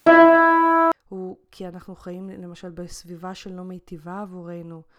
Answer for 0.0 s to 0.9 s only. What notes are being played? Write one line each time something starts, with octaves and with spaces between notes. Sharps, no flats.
E4